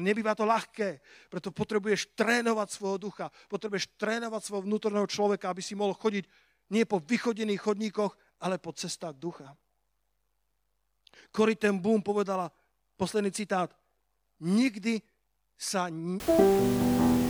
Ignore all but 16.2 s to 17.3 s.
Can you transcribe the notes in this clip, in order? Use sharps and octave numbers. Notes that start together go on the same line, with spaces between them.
E4
G3 G4
B2
E2
E2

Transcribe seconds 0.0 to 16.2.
Nebýva to ľahké, preto potrebuješ trénovať svojho ducha, potrebuješ trénovať svojho vnútorného človeka, aby si mohol chodiť nie po vychodených chodníkoch, ale po cestách ducha. Cory ten Boom povedala, posledný citát, nikdy sa,